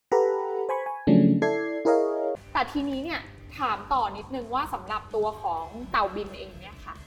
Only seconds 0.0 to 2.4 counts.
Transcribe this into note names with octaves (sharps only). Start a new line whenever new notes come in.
G4 A4 B4 F#5 A#5 B5
C5 G#5 B5 C#6
G#5
C#3 F3 F#3 A3 C#4 D4
E4 A4 D5 G#6 C7
E4 G#4 A#4 C#5 D#5 F5